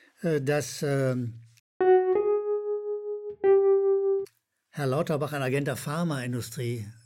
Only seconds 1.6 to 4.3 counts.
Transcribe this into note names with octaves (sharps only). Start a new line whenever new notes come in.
F#4
G#4
G4